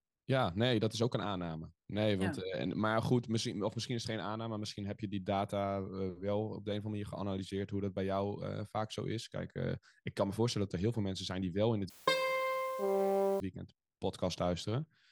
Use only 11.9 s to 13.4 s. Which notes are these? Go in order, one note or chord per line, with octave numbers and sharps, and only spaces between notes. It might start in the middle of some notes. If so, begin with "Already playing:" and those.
C5
G3